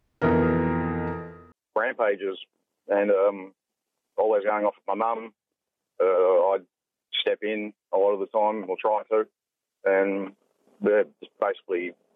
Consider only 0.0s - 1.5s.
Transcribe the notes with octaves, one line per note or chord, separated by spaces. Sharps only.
F2 B2 E3 A#4